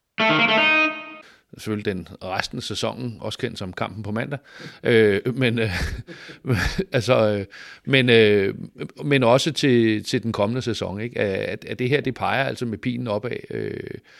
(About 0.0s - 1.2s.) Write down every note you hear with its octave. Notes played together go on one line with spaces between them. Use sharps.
A3
D#3
A#3
A3
D#4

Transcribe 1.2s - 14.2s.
selvfølgelig den resten af sæsonen, også kendt som kampen på mandag, øh, men, øh, altså, øh, men, øh, men også til, til den kommende sæson, ikke? At, at det her, det peger altså med pilen opad, øh,